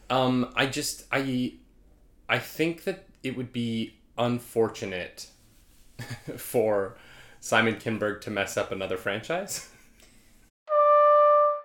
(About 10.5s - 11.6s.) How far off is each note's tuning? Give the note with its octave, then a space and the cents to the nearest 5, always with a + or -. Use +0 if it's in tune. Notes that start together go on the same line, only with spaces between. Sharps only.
D5 +10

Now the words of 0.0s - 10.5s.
Um I just I I think that it would be unfortunate for Simon Kinberg to mess up another franchise.